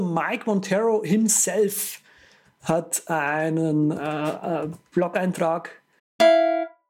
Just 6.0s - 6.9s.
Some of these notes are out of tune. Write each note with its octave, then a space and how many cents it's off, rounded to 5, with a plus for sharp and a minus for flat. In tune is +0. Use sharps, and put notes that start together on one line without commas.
E4 +0 F5 +0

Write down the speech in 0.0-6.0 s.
Mike Montero himself hat einen äh, äh, Blog-Eintrag